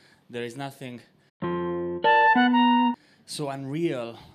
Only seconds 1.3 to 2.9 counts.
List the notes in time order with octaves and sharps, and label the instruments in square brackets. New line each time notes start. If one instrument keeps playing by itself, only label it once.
[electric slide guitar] F2 F3
[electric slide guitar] A#4 D5 [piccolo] A5
[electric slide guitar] B3 [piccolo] F#5
[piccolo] A#5